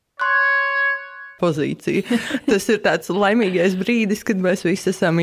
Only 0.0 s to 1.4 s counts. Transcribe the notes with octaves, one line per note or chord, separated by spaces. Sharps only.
C#5 C6 F#6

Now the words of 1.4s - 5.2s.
pozīcija. Tas ir tāds laimīgais brīdis, kad mēs visi esam